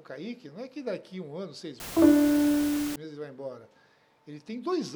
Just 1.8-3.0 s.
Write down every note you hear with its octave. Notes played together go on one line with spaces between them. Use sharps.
E4
D4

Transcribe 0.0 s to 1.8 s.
Kaique não é que daqui um ano, seis